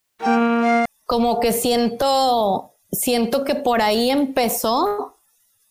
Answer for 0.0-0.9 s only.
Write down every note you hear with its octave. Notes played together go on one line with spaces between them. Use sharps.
A#3 G5
F5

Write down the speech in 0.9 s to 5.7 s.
como que siento, siento que por ahí empezó